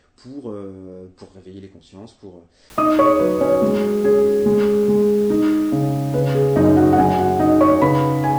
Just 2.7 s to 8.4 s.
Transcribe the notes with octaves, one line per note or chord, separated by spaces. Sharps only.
D#4 D#5 D#6
C#5 C#6
F#3 B4
C#4 C#5
G#3
C#4 G#4
G#3
G#3
D#4
C#3
C#3 B4
G#4
F#2 D#4 D#5
F#4 F#5
F#5
F#2 G#4 G#5
F#4 F#5
D#4 D#5
C#5 C#6
C#3 B4 B5
G#5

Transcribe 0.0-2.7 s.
pour, pour réveiller les consciences, pour